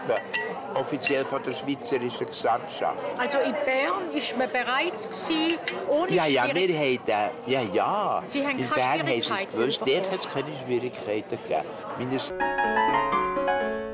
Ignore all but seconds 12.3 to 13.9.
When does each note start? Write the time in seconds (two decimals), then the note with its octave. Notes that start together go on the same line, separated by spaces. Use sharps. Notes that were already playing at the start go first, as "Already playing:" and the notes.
Already playing: F#3
12.40 C#4 G#5 A#5
12.58 G#5 A#5
12.64 A3
12.76 A5 B5
12.88 C#3
12.94 A#5 C6
13.12 F#3 C6 D6
13.36 C#4
13.47 F#5 G#5
13.60 A3